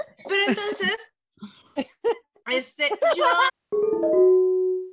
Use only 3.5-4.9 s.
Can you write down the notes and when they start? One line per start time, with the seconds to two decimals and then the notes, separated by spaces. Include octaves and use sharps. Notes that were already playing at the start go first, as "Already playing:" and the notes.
3.72 G#4
3.83 A4
3.93 E4
4.03 D#5
4.13 F#4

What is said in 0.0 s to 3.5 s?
Pero entonces, este, yo,